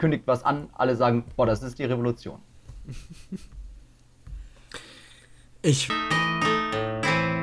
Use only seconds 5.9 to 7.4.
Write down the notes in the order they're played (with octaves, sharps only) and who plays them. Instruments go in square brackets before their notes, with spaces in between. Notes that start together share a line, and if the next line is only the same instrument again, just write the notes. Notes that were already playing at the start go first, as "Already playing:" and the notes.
Already playing: [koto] A3 D#4 E5
E3 D#5
A3 D#4
A2
E3 C4 E4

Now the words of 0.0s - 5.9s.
kündigt was an, alle sagen, boah, das ist die Revolution. Ich